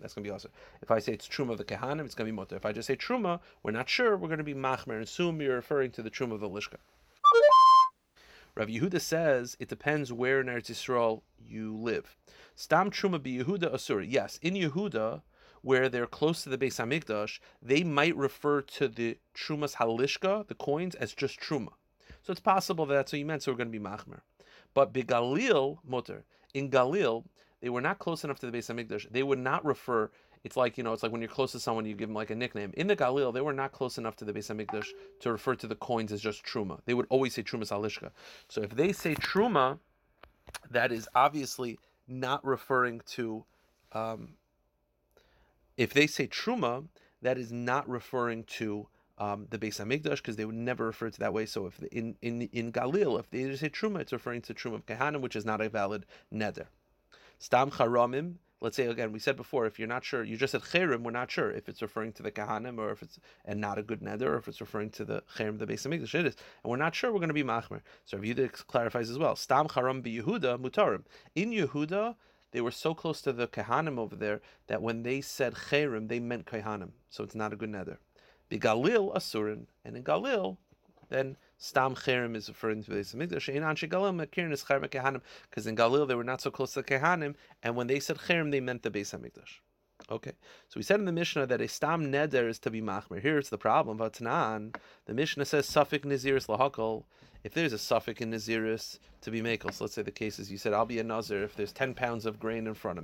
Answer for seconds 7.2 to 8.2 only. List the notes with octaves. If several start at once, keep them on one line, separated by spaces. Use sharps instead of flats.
D6
A#4
D5
C6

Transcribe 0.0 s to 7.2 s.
That's going to be also. If I say it's Truma of the Kehanim, it's going to be Mutter. If I just say Truma, we're not sure. We're going to be Machmer and assume you're referring to the Truma of the Lishka.